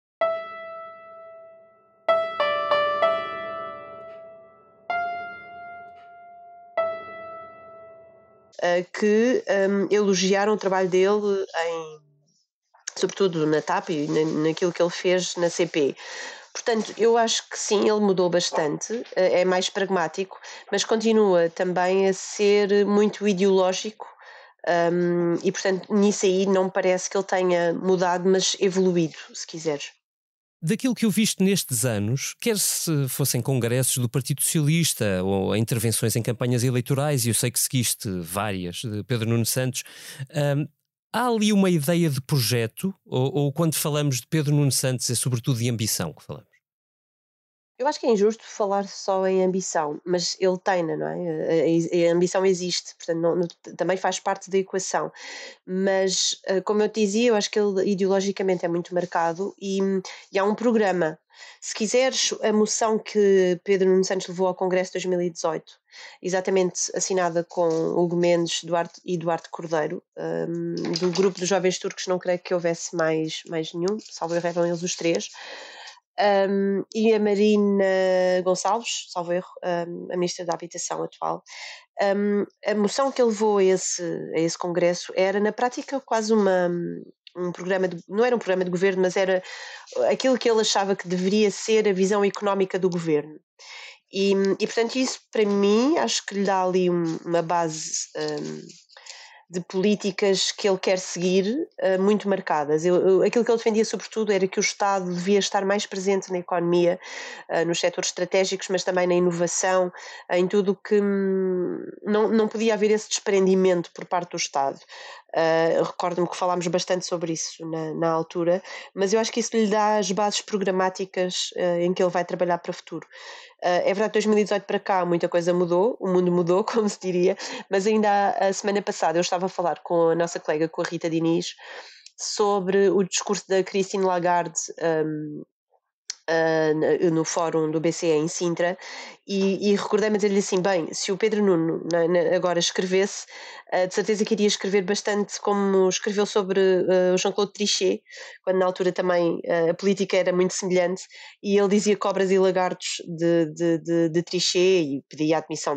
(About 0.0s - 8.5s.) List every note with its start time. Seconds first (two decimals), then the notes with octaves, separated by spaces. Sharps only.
0.21 E5
2.08 E5
2.40 D5
2.71 D5
3.02 E5
4.90 F5
6.77 E5